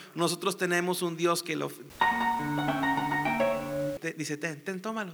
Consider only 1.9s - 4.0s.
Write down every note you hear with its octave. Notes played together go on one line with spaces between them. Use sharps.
F#5 A#5
A#3
F#5 A#5
D3
F#5
C#4 E5 G5
F#5 A#5
D3 F#5 A#5
F#5 A#5
A#3 E5 G5
C#5 E5
D3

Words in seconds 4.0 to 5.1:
dice, ten, ten, tómalo.